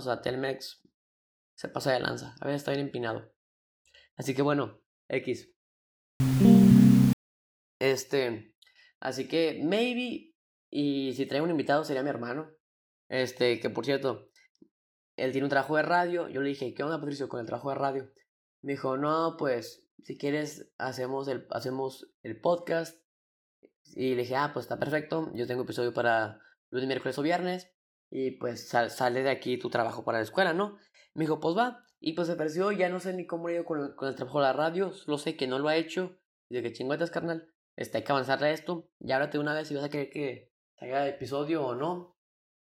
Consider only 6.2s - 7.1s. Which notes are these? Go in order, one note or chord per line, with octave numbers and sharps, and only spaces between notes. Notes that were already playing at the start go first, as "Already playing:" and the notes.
Already playing: C3
G3 A#3
C3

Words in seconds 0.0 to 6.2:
O sea, Telmex se pasa de lanza. A veces está bien empinado. Así que bueno, X.